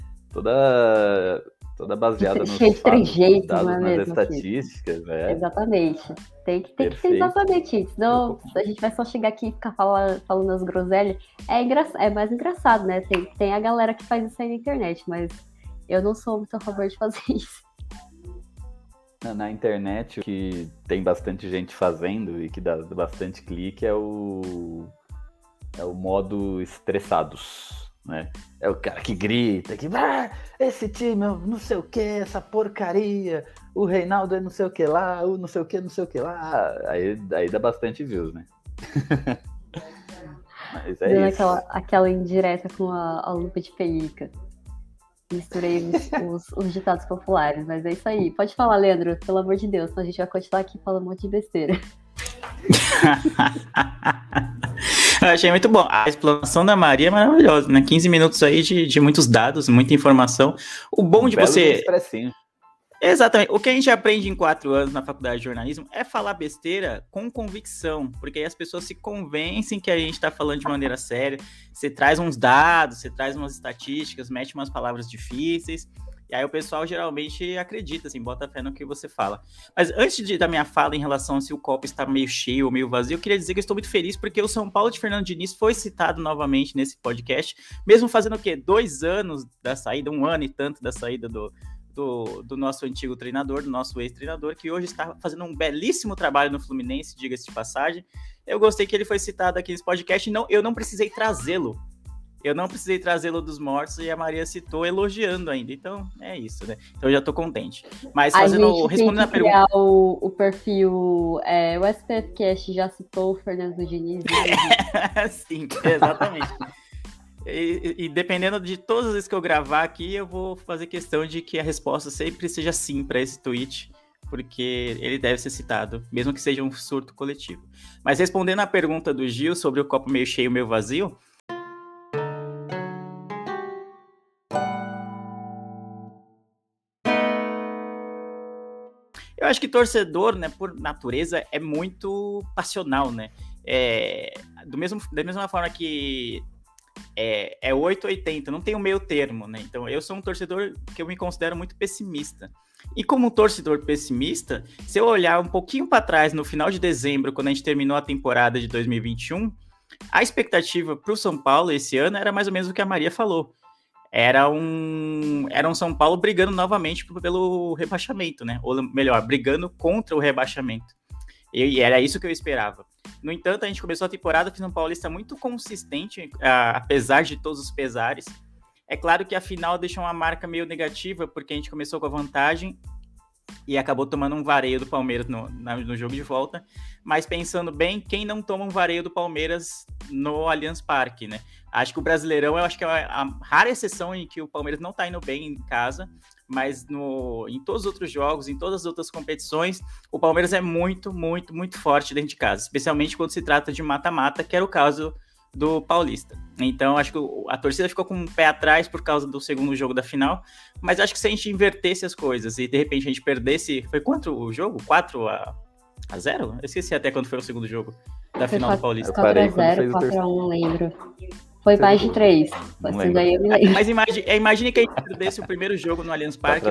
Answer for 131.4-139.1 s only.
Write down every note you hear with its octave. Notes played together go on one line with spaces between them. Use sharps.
F4
D3 D#4
F#3 F#5
G#3
F#4 G4
A2 G3 F#5
A3 B3 D#4 B4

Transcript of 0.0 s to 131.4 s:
toda toda baseada nos Cheio de trejeito, dados, é nas estatísticas, né? Exatamente. Tem que, tem que ser exatamente isso. Senão a gente vai só chegar aqui e ficar falando, falando as groselhas. É, engra... é mais engraçado, né? Tem, tem a galera que faz isso aí na internet, mas eu não sou muito a favor de fazer isso. Na, na internet, o que tem bastante gente fazendo e que dá bastante clique é o é o modo estressados, né? É o cara que grita, que ah, esse time, não sei o que, essa porcaria, o Reinaldo é não sei o que lá, o não sei o que, não sei o que lá. Aí, aí dá bastante views, né? Mas é Dando isso. aquela, aquela indireta com a, a lupa de pelica. Misturei os, os- os ditados populares, mas é isso aí. Pode falar, Leandro, pelo amor de Deus, senão a gente vai continuar aqui falando um monte de besteira. Eu achei muito bom. A explanação da Maria é maravilhosa, né? 15 minutos aí de, de muitos dados, muita informação. O bom de Belo você. Exatamente. O que a gente aprende em quatro anos na faculdade de jornalismo é falar besteira com convicção, porque aí as pessoas se convencem que a gente está falando de maneira séria. Você traz uns dados, você traz umas estatísticas, mete umas palavras difíceis, e aí o pessoal geralmente acredita, assim, bota fé no que você fala. Mas antes de, da minha fala em relação a se o copo está meio cheio ou meio vazio, eu queria dizer que eu estou muito feliz porque o São Paulo de Fernando Diniz foi citado novamente nesse podcast, mesmo fazendo o quê? Dois anos da saída, um ano e tanto da saída do, do, do nosso antigo treinador, do nosso ex-treinador, que hoje está fazendo um belíssimo trabalho no Fluminense, diga-se de passagem. Eu gostei que ele foi citado aqui nesse podcast, não, eu não precisei trazê-lo. Eu não precisei trazê-lo dos mortos e a Maria citou elogiando ainda. Então, é isso, né? Então eu já tô contente. Mas A fazendo, gente tem respondendo a pergunta. o, o perfil. É, o SPFcast já citou o Fernando Diniz. né? Sim, exatamente. E, e- e dependendo de todas as vezes que eu gravar aqui, eu vou fazer questão de que a resposta sempre seja sim para esse tweet, porque ele deve ser citado, mesmo que seja um surto coletivo. Mas respondendo à pergunta do Gil sobre o copo meio cheio, meio vazio,